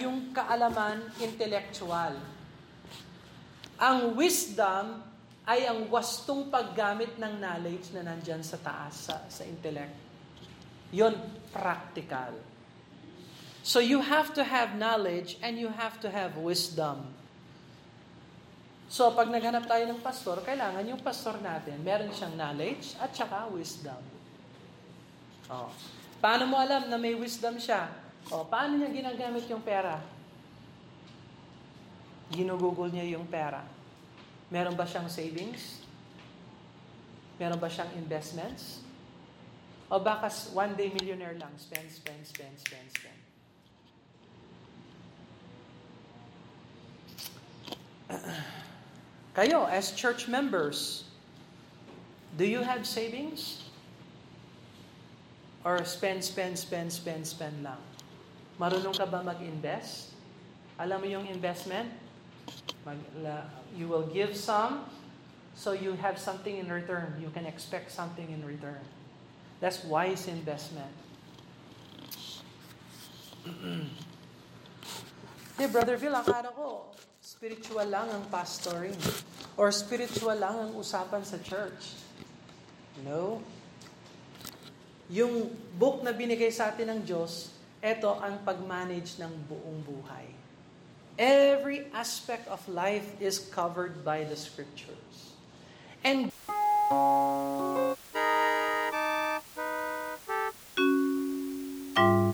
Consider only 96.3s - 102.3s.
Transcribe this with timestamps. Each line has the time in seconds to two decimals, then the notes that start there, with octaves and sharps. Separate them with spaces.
96.49 G#4
96.90 C#3
97.59 F#4
97.75 C5
98.15 D#4 G#4 A#4 A#5 B5
98.92 D#4 A5 D6
99.57 D#4 B4
100.28 G4 A4
100.77 C#4 F#4
101.96 G#2 G3 F4 E5 G5 D6